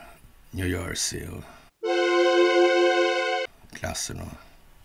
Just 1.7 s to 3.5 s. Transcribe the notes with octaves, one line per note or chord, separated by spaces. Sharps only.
F4 A4 C5 F#5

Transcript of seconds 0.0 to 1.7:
New Jersey och